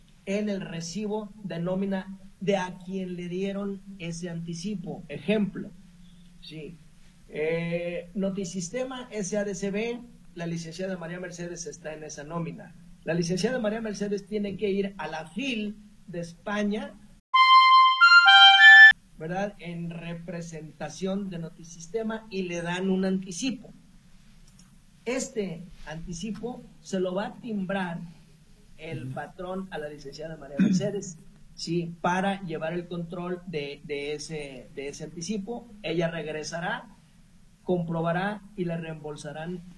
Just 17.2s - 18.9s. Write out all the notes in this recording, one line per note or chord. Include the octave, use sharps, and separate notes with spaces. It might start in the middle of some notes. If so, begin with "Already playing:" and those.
C6
F6
G5
A6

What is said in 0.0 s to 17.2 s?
en el recibo de nómina de a quien le dieron ese anticipo. Ejemplo, sí. Eh, Notisistema SADCB, la licenciada María Mercedes está en esa nómina. La licenciada María Mercedes tiene que ir a la FIL de España,